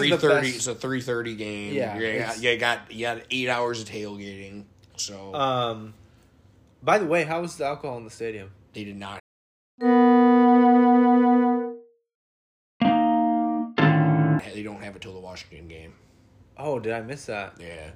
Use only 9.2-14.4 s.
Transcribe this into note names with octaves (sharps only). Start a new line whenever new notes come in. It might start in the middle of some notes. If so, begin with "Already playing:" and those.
B3 A#4
A#3 D#4
A2 D3 D#3 C#4 F4 A4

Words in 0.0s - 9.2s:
are three the best It's a three thirty game. Yeah, You got, you got you got eight hours of tailgating. So um by the way how was the alcohol in the stadium they did not.